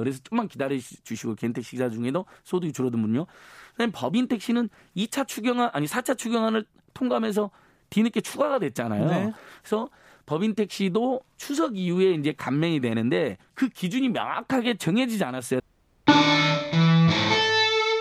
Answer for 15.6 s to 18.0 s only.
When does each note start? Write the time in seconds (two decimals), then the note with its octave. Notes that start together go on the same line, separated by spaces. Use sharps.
16.08 D#3 D4 D5
16.73 E3
17.08 G#2 E4
17.30 A4